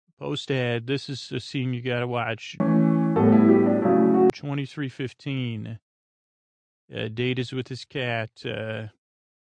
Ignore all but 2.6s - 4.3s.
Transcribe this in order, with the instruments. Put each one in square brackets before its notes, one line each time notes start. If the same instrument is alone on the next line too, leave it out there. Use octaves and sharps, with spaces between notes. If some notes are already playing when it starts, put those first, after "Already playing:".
Already playing: [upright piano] E3 A3 C#4
A2 G3 B3 A4
E4
G4
D4
C#3 F#3 A3 E4
F#4